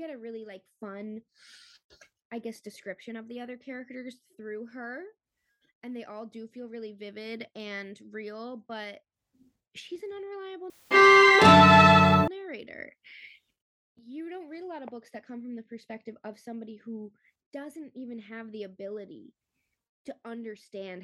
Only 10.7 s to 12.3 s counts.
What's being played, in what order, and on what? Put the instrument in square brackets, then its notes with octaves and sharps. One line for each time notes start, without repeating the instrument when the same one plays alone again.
[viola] G4 [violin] C6 B6
[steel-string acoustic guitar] F#2 D3 [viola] E5 [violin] A5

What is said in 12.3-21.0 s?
narrator you don't read a lot of books that come from the perspective of somebody who doesn't even have the ability to understand